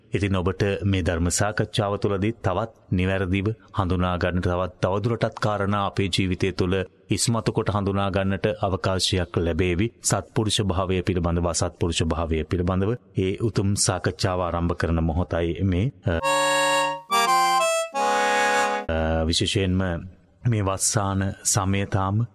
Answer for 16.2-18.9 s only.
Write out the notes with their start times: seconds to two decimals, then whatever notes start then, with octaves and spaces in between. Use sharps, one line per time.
16.22 D3 C#5 A#5
17.11 G3 A#3 D6
17.27 F3 G5 C6
17.60 E5
17.95 G#3 B3 C#4